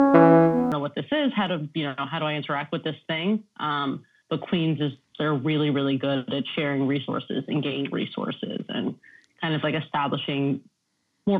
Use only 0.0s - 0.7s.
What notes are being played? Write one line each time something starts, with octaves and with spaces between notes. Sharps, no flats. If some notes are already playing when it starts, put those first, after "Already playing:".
Already playing: C#4
E3
B3